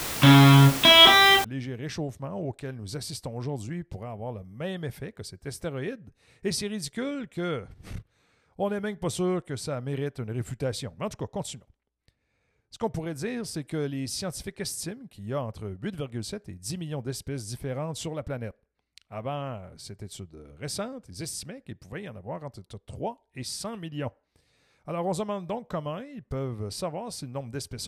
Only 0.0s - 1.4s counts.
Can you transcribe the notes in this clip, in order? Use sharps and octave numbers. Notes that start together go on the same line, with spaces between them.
C#3
E4
G4